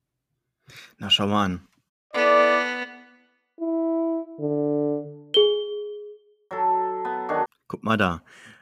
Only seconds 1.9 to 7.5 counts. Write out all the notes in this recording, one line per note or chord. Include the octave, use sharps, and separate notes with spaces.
B3 E4 A4 D5
E4
D3
G#4 G7
F#3 A4
B3
D#3 D4 F#4 G#4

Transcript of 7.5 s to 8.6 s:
Guck mal da.